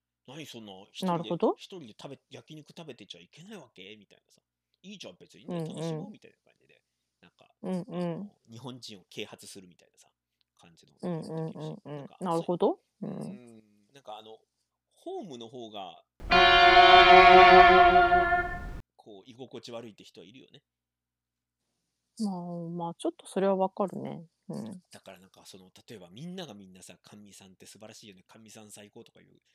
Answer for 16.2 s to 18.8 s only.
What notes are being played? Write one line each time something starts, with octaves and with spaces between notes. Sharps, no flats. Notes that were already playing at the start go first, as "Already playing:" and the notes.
F#3 F4